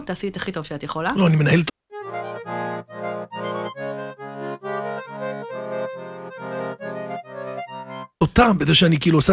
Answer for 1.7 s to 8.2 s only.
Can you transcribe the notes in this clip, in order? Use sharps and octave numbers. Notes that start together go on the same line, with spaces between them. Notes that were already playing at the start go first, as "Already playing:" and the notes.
G#4
A#2 F3 G#3 G4
F5
G5
A#4
A#2 F3 G#3 G#4
A#2 F3 G#3 D#5
F5
A#2 F3 G#3 A#5
C6
C#6
C6
C#3 G#3 C#5
C5
C#3 G#3 G#4
F4
C#3 G#3 G4
A#4
C5
C#3 G#3 A#4
C5
A#4
C3 F3 G#3 C5
C5
C3 F3 G#3
C5
C3 F3 G#3 A#4
C5
A#4
C3 F3 G#3 C#5
D#5
F5
C3 G3 D#5
C#5
D#5
F5
C3 G3 A#5
C6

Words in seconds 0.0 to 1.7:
תעשי את הכי טוב שאת יכולה. לא, אני מנהלת